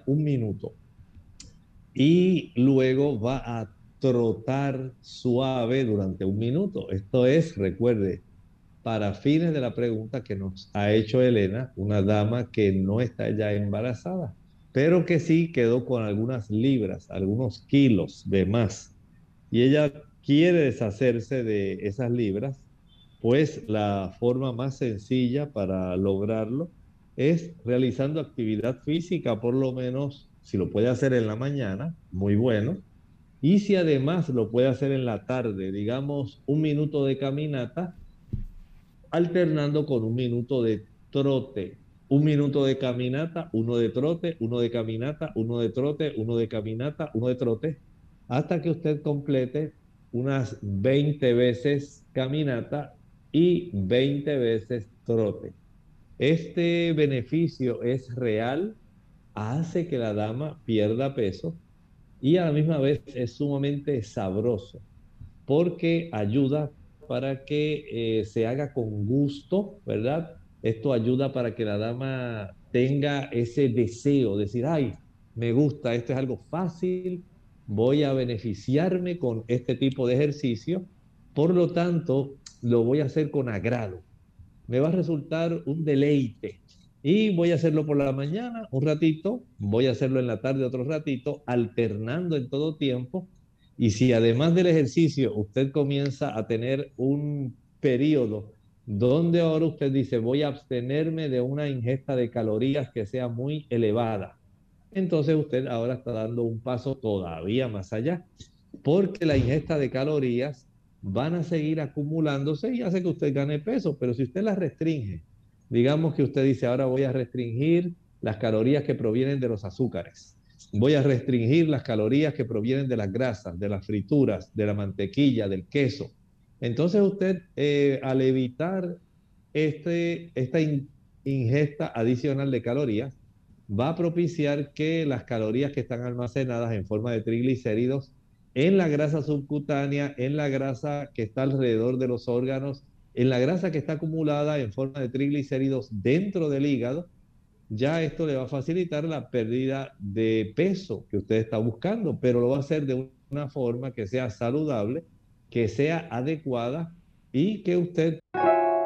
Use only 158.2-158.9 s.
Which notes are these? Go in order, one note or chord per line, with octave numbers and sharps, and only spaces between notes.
F4 F#4 C#5 E5 G#5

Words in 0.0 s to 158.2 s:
un minuto y luego va a trotar suave durante un minuto. Esto es, recuerde, para fines de la pregunta que nos ha hecho Elena, una dama que no está ya embarazada, pero que sí quedó con algunas libras, algunos kilos de más. Y ella quiere deshacerse de esas libras, pues la forma más sencilla para lograrlo es realizando actividad física, por lo menos si lo puede hacer en la mañana, muy bueno. Y si además lo puede hacer en la tarde, digamos un minuto de caminata, alternando con un minuto de trote. Un minuto de caminata, uno de trote, uno de caminata, uno de trote, uno de caminata, uno de trote, hasta que usted complete unas 20 veces caminata y 20 veces trote. Este beneficio es real, hace que la dama pierda peso y a la misma vez es sumamente sabroso porque ayuda para que eh, se haga con gusto, ¿verdad? Esto ayuda para que la dama tenga ese deseo de decir, ay, me gusta, esto es algo fácil, voy a beneficiarme con este tipo de ejercicio, por lo tanto, lo voy a hacer con agrado. Me va a resultar un deleite. Y voy a hacerlo por la mañana un ratito, voy a hacerlo en la tarde otro ratito, alternando en todo tiempo y si además del ejercicio usted comienza a tener un periodo donde ahora usted dice voy a abstenerme de una ingesta de calorías que sea muy elevada, entonces usted ahora está dando un paso todavía más allá, porque la ingesta de calorías van a seguir acumulándose y hace que usted gane peso, pero si usted las restringe, digamos que usted dice ahora voy a restringir las calorías que provienen de los azúcares voy a restringir las calorías que provienen de las grasas, de las frituras, de la mantequilla, del queso. Entonces usted, eh, al evitar este, esta ingesta adicional de calorías, va a propiciar que las calorías que están almacenadas en forma de triglicéridos en la grasa subcutánea, en la grasa que está alrededor de los órganos, en la grasa que está acumulada en forma de triglicéridos dentro del hígado, ya esto le va a facilitar la pérdida de peso que usted está buscando, pero lo va a hacer de una forma que sea saludable, que sea adecuada y que usted